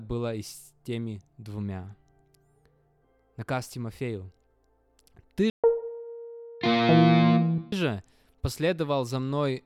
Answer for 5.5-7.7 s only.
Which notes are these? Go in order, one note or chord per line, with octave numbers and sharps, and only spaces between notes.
A#4
A#3 F4
E3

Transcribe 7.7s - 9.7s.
же последовал за мной